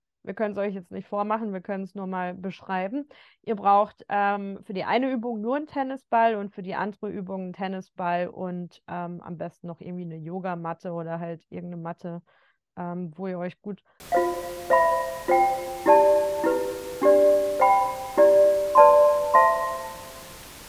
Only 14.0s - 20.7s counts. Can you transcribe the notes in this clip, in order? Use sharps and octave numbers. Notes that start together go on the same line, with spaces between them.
F4 C5 F5
C5 E5 B5
F4 C5 G5
E4 G4 D5 A5
E4 G4 B4
D4 G4 D5
C5 G5 B5
E4 G4 D5
B4 D5 A5 C6
C5 E5 A5 C6